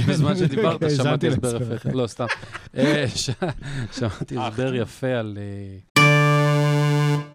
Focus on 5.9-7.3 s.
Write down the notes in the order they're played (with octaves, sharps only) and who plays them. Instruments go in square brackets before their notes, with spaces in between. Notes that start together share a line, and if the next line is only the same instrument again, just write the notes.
[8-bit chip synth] D3 [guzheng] D5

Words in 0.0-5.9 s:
בזמן שדיברת, שמעתי הסבר. יפה. לא, סתם. אה, שמעתי הסבר יפה על...